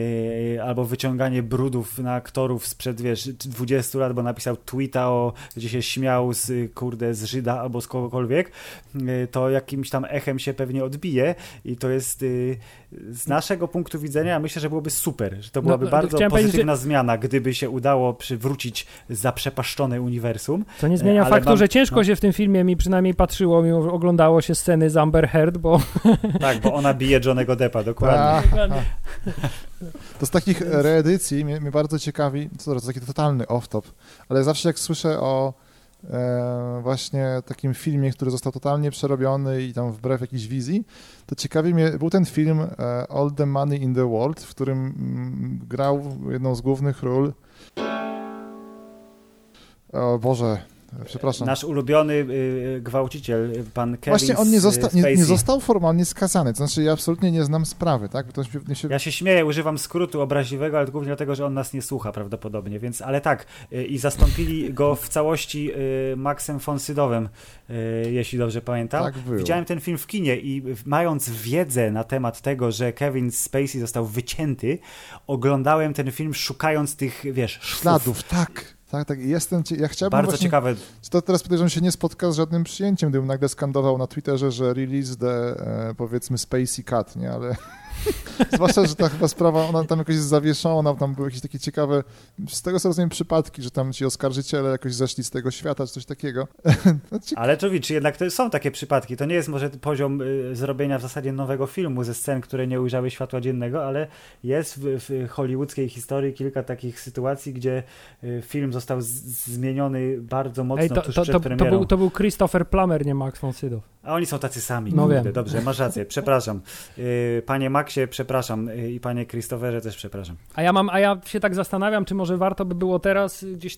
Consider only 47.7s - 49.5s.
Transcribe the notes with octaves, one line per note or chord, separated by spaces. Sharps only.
G3 A3 C#4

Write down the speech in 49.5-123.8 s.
o Boże, przepraszam. Nasz ulubiony y, gwałciciel, pan Kevin Właśnie on nie, zosta- nie, nie został formalnie skazany, to znaczy ja absolutnie nie znam sprawy, tak? To się. Ja się śmieję, używam skrótu obraźliwego, ale głównie dlatego, że on nas nie słucha prawdopodobnie, więc, ale tak, y, i zastąpili go w całości y, Maxem von Sydowem, y, jeśli dobrze pamiętam. Tak było. Widziałem ten film w kinie i mając wiedzę na temat tego, że Kevin Spacey został wycięty, oglądałem ten film szukając tych, wiesz, szwów. Śladów, tak. Tak, tak. Jestem, ja chciałbym Bardzo właśnie, ciekawe. To teraz podejrzewam się nie spotka z żadnym przyjęciem, gdybym nagle skandował na Twitterze, że release the, e, powiedzmy, Spacey Cut, nie? Ale zwłaszcza, że ta chyba sprawa, ona tam jakoś jest zawieszona, tam były jakieś takie ciekawe, z tego co rozumiem, przypadki, że tam ci oskarżyciele jakoś zeszli z tego świata, czy coś takiego. No, ci- Ale to czy jednak to są takie przypadki. To nie jest może poziom y, zrobienia w zasadzie nowego filmu ze scen, które nie ujrzały światła dziennego, ale jest w, w hollywoodzkiej historii kilka takich sytuacji, gdzie y, film został z, zmieniony bardzo mocno Ej, to, tuż to, przed to, to, premierą. był, to był Christopher Plummer, nie Max von Sydow. A oni są tacy sami. No wiem. Dobrze, masz rację. Przepraszam. Y, Panie Maxie, przepraszam. Y, I panie Christopherze też przepraszam. A ja mam, a ja się tak zastanawiam, czy może warto by było teraz gdzieś